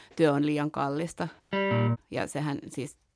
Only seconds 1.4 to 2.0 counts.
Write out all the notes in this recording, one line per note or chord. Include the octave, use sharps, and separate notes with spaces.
G3
A#2